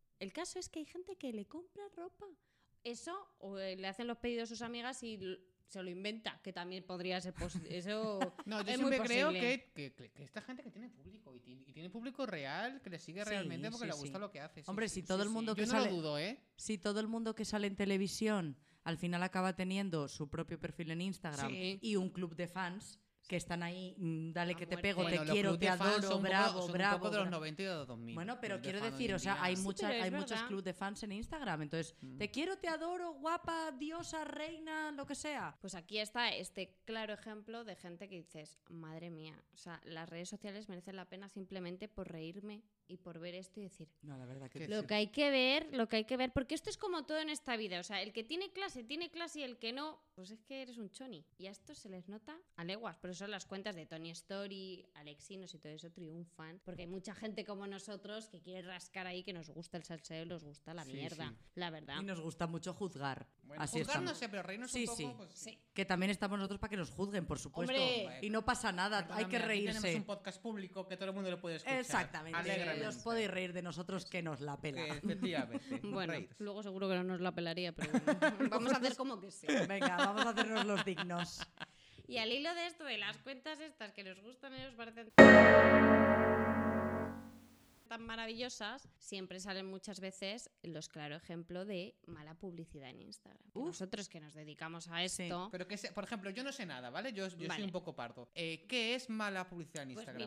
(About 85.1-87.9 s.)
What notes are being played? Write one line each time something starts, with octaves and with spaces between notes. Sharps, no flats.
F#1 F#3 A3 C#4 D#5 A#6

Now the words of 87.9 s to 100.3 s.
tan maravillosas, siempre salen muchas veces los claro ejemplo de mala publicidad en Instagram. Que Uf. Nosotros que nos dedicamos a esto, Pero que, se- por ejemplo, yo no sé nada, ¿vale? Yo, yo soy Vale. un poco pardo. Eh, ¿Qué es mala publicidad en pues Instagram?